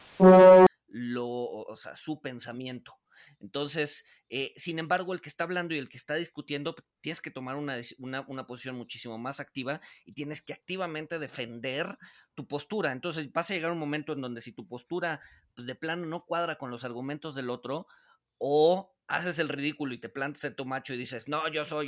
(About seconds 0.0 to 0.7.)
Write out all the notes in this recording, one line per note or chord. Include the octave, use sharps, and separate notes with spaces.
F#3